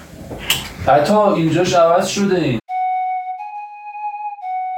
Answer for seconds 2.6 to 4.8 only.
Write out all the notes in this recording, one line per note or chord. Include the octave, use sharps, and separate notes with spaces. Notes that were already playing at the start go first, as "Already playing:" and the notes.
F#5
G#5
G#5
F#5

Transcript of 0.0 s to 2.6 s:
حتی اینجاش عوض شده این.